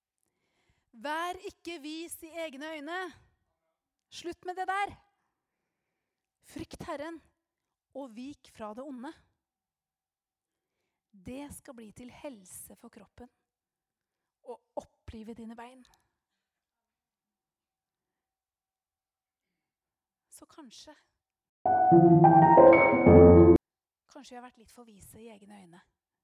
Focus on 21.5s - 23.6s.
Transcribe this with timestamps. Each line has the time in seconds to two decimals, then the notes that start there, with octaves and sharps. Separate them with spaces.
21.65 F#5
21.91 F3
22.08 E3
22.24 G5
22.42 A#5
22.57 C5
22.73 C#7
22.92 B3
23.06 F2
23.35 F4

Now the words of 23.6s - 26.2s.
Kanskje vi har vært litt for vise i egne øyne.